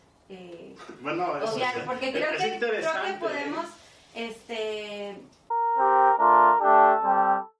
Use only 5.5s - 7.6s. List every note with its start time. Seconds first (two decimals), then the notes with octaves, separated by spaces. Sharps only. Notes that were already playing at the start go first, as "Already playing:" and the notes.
Already playing: A#4
5.77 C4 G4
6.19 A3 D4 F4 A#4
6.61 A3 D4 G4 A4
7.03 G3 C4 G4